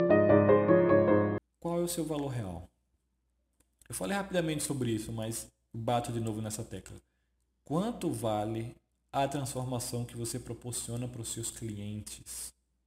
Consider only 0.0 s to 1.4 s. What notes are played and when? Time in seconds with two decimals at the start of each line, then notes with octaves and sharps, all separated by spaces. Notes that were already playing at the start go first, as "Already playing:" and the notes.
Already playing: F3 D5
0.09 G#2 D#5
0.29 G#2 D5
0.49 G#3 C5
0.68 F3 C#5
0.89 G#2 C#5
1.08 G#2 C5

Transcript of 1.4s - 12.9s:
qual é o seu valor real. Eu falei rapidamente sobre isso, mas bato de novo nessa tecla. Quanto vale a transformação que você proporciona para os seus clientes?